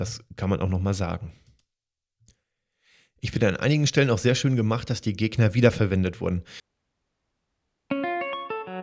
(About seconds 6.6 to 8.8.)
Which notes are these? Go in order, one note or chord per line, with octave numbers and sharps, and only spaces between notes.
C#4
F4
C#5
C#6
A4
F#3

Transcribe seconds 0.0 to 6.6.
Das kann man auch nochmal sagen. Ich finde an einigen Stellen auch sehr schön gemacht, dass die Gegner wiederverwendet wurden.